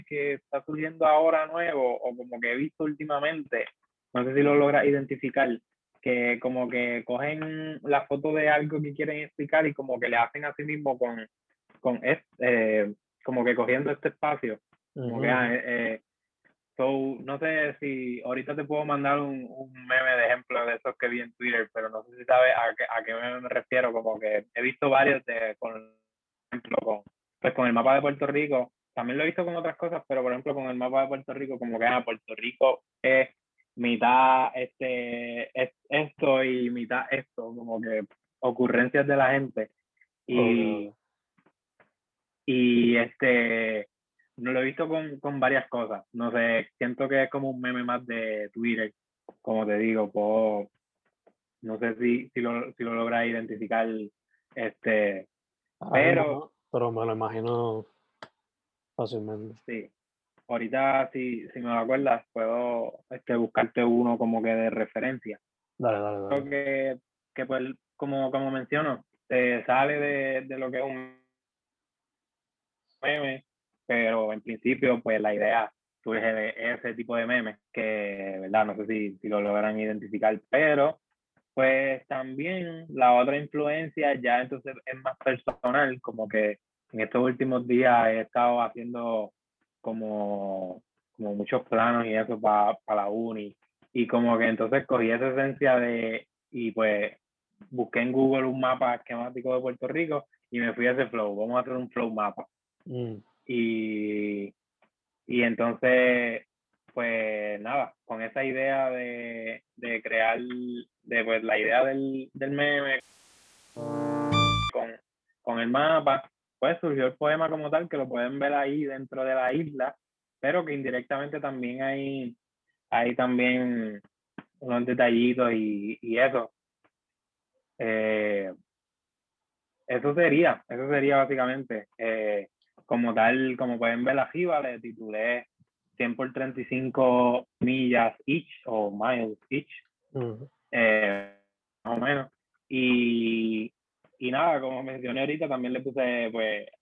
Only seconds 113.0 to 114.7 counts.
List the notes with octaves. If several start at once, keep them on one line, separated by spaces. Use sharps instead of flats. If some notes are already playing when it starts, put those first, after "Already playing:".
A#2 D3 D4
A1 D6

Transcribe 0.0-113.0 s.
que está surgiendo ahora nuevo o como que he visto últimamente, no sé si lo logras identificar, que como que cogen la foto de algo que quieren explicar y como que le hacen a sí mismo con, con este, como que cogiendo este espacio. Como que, ah, eh, eh, so, no sé si ahorita te puedo mandar un, un, meme de ejemplo de esos que vi en Twitter, pero no sé si sabes a qué, a qué me refiero. Como que he visto varios de, con, ejemplo, con, pues con el mapa de Puerto Rico. También lo he visto con otras cosas, pero por ejemplo con el mapa de Puerto Rico, como que ah, Puerto Rico es mitad este, esto y mitad esto, como que ocurrencias de la gente. Y, y este, no lo he visto con, con, varias cosas. No sé, siento que es como un meme más de Twitter, como te digo, no sé si, si, lo, si lo logras identificar, este, pero... pero me lo imagino fácilmente. Sí, ahorita si, si me lo acuerdas, puedo este, buscarte uno como que de referencia. Dale, dale, dale. Creo que, que pues, como, como menciono, te sale de, de lo que es un meme, pero en principio, pues la idea surge de ese tipo de memes, que, ¿verdad? No sé si, si lo logran identificar, pero pues también la otra influencia ya entonces es más personal, como que en estos últimos días he estado haciendo como, como muchos planos y eso para la uni. Y como que entonces cogí esa esencia de, y pues busqué en Google un mapa esquemático de Puerto Rico y me fui a ese flow, vamos a hacer un flow mapa. Mm. Y, y entonces, pues nada, con esa idea de, de crear, de pues la idea del, del meme